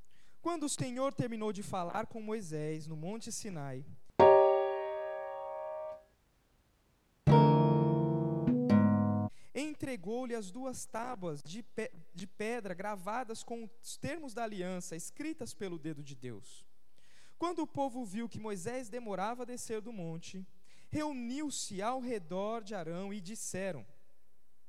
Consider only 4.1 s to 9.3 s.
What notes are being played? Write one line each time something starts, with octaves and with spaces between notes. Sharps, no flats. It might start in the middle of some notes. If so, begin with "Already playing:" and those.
G4 C#5 D#5 A#5
F2 D3 E3 A3 A#4
B3
G#2